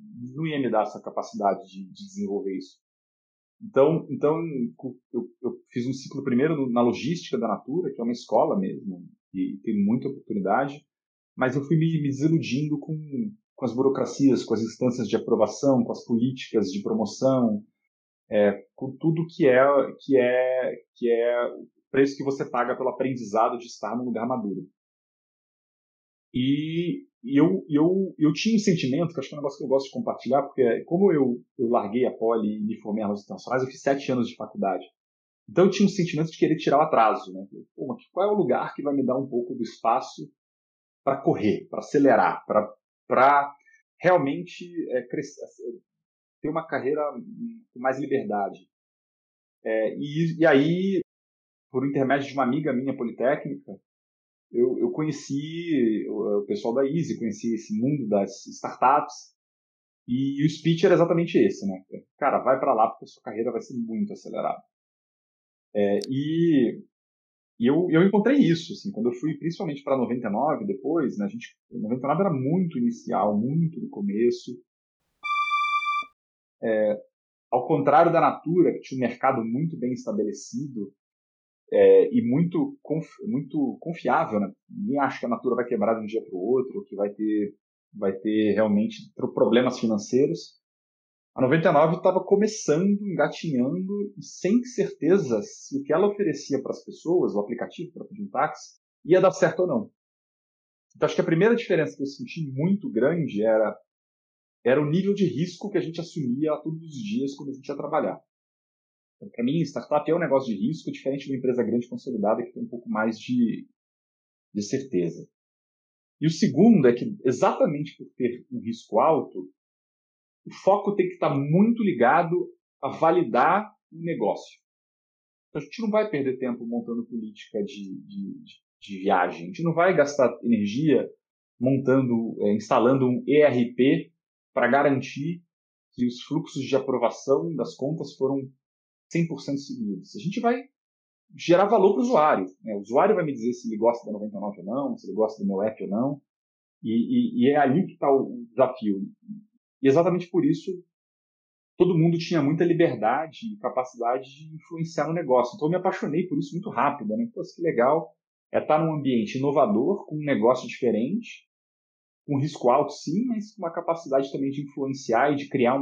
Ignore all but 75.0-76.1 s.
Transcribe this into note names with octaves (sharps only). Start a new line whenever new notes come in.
D6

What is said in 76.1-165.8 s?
É, ao contrário da Natura, que tinha um mercado muito bem estabelecido, é, e muito, conf, muito confiável, né? Nem acho que a Natura vai quebrar de um dia para o outro, que vai ter, vai ter realmente problemas financeiros. A 99 estava começando, engatinhando sem certeza se o que ela oferecia para as pessoas, o aplicativo para pedir um táxi, ia dar certo ou não. Então, acho que a primeira diferença que eu senti muito grande era, era o nível de risco que a gente assumia todos os dias quando a gente ia trabalhar. Então, para mim, startup é um negócio de risco, diferente de uma empresa grande consolidada que tem um pouco mais de, de certeza. E o segundo é que, exatamente por ter um risco alto, o foco tem que estar muito ligado a validar o negócio. Então, a gente não vai perder tempo montando política de, de, de viagem. A gente não vai gastar energia montando, é, instalando um ERP para garantir que os fluxos de aprovação das contas foram 100% seguidos. A gente vai gerar valor para o usuário. Né? O usuário vai me dizer se ele gosta da 99 ou não, se ele gosta do meu app ou não. E, e, e é ali que está o desafio. E exatamente por isso todo mundo tinha muita liberdade e capacidade de influenciar no negócio. Então eu me apaixonei por isso muito rápido, né? Pô, que legal. É estar num ambiente inovador, com um negócio diferente, com risco alto sim, mas com uma capacidade também de influenciar e de criar um